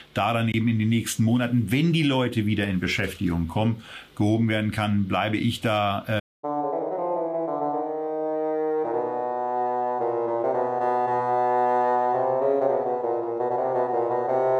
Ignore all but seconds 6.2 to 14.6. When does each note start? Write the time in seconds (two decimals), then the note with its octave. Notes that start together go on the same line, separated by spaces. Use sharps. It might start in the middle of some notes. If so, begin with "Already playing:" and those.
6.44 D3
6.62 C#3
6.72 E3
6.80 D#3
6.91 F#3
6.97 F3
7.16 E3
7.34 E3
7.47 D3
7.61 D3
7.73 D#3
8.84 A#2
8.93 B2
10.00 A#2
10.27 A#2
10.43 C3
10.54 B2
10.80 B2
11.07 B2
12.14 C3
12.41 C#3
12.61 C3
12.68 B2
12.85 B2
13.03 A#2
13.21 A#2
13.39 B2
13.50 B2
13.57 C3
13.74 B2
13.88 B2
13.93 A#2
14.10 B2
14.28 C3